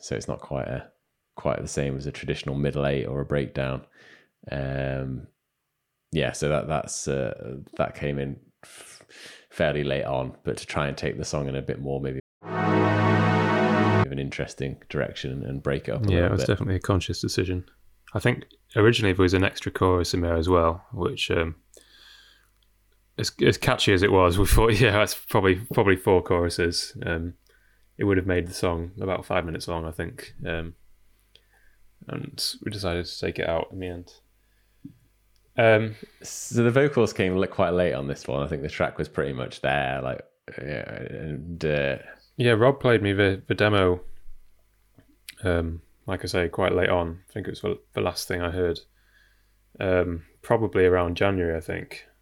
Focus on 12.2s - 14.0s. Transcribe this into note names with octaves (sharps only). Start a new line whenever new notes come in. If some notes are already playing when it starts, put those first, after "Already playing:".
G#2 E3 A3 D#4 F#4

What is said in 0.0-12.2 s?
so it's not quite a quite the same as a traditional middle eight or a breakdown. Um, yeah, so that that's uh, that came in f- fairly late on, but to try and take the song in a bit more maybe